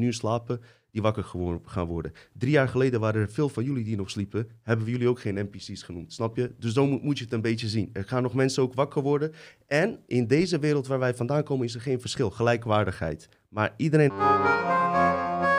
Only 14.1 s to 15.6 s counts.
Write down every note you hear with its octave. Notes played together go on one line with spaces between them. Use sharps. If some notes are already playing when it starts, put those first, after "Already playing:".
Already playing: G2
C#3 G#4
C#3
A#4
F3
C5
F3
F2 C#5
F3
F2
C#5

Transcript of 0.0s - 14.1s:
nu slapen, die wakker gaan worden. Drie jaar geleden waren er veel van jullie die nog sliepen. Hebben we jullie ook geen NPC's genoemd, snap je? Dus zo moet, moet je het een beetje zien. Er gaan nog mensen ook wakker worden. En in deze wereld waar wij vandaan komen is er geen verschil, gelijkwaardigheid. Maar iedereen